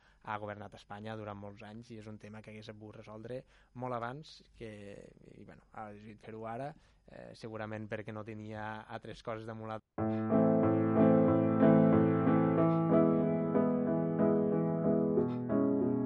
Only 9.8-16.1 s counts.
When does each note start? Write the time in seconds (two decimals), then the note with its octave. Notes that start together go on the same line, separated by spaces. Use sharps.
9.98 A2
10.30 E3 A3 C4
10.63 A2
10.95 E3 A3 C4
11.28 A2
11.60 E3 A3 C4
11.92 A2
12.25 E3 A3 C4
12.57 E3
12.89 G#3 B3 E4
13.22 E3
13.54 G#3 B3 E4
13.87 E3
14.19 G#3 B3 E4
14.52 E3
14.84 G#3 B3 E4
15.17 B2
15.49 G#3 C#4 E4
15.81 B2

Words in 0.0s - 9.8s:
ha governat Espanya durant molts anys i és un tema que hagués pogut resoldre molt abans que, i bueno, ha decidit fer-ho ara eh, segurament perquè no tenia altres coses damunt la